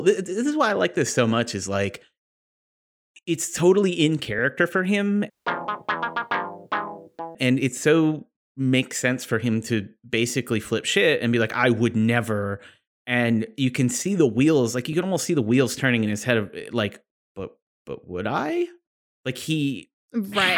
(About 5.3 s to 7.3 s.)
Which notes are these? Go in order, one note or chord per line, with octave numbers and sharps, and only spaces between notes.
E2 C#3 F3 A#3
G#3
E2 E3 G#3
A#3
A#3
G2 F3 A#3
G2 E3 G#3
E3